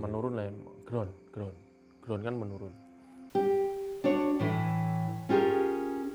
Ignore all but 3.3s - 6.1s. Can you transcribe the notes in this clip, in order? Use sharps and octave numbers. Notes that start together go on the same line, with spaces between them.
G4
D4 F#4 C#5
A2 E3
C#4 F4 G4 G#4 A#4